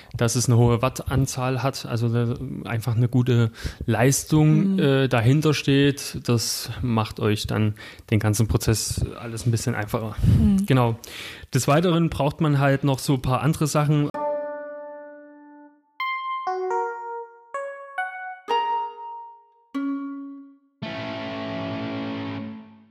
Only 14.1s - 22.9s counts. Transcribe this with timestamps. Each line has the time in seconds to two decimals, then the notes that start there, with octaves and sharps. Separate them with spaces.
14.14 D4
16.00 C6
16.47 F#4
16.70 A#4
17.54 C#5
17.98 F#5
18.48 G#4 A#4 A#5
19.74 C#4
20.82 A3 C#4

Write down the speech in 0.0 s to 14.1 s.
dass es eine hohe Wattanzahl hat, also einfach eine gute Leistung mhm. äh, dahinter steht. Das macht euch dann den ganzen Prozess alles ein bisschen einfacher. Mhm. Genau. Des Weiteren braucht man halt noch so ein paar andere Sachen.